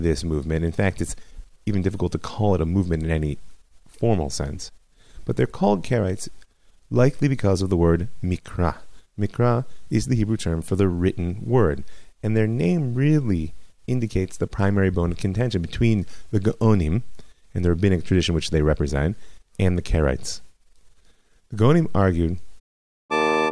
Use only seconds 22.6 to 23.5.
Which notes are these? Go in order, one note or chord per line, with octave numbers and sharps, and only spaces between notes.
D#2 A5 D6